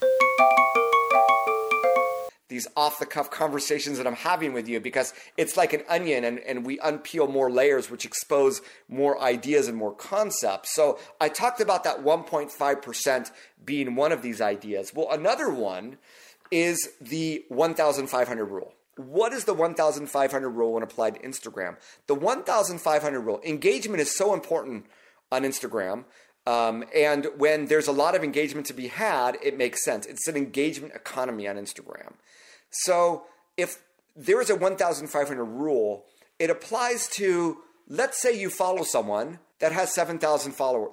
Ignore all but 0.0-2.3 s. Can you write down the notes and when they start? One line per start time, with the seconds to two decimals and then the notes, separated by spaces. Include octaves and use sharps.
0.02 C5
0.20 C#6 C#7
0.38 E5 G5 D6 D7
0.51 D7
0.57 C#6 C#7
0.75 A#4 D6 D7
0.93 C#6 C#7
1.11 C#5 E5 G5 D6 D7
1.29 C#6 C#7
1.47 A4 D6 D7
1.71 D6 D7
1.83 C5 F5
1.96 C#6 C#7